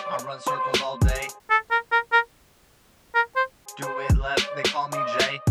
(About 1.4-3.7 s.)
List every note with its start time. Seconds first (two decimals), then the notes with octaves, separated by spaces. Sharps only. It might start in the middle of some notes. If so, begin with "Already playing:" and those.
1.51 A4
1.71 A#4
1.92 A#4
2.13 A#4
3.15 A#4
3.36 C5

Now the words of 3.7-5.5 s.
Do it left, they call me Jay.